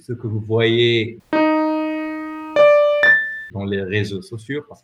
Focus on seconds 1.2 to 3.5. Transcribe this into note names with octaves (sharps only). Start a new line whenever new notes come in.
D#4
D5
A6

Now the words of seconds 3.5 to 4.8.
dans les réseaux sociaux, parce